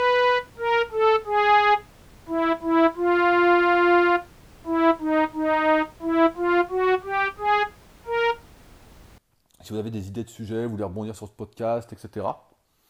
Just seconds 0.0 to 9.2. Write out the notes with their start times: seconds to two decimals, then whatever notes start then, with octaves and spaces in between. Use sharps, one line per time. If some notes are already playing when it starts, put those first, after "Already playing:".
Already playing: B4
0.58 A#4
0.92 A4
1.26 G#4
2.28 E4
2.62 E4
2.96 F4
4.67 E4
5.00 D#4
5.34 D#4
6.02 E4
6.37 F4
6.70 F#4
7.04 G4
7.39 G#4
8.07 A#4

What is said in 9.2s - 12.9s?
Si vous avez des idées de sujets, vous voulez rebondir sur ce podcast, etc.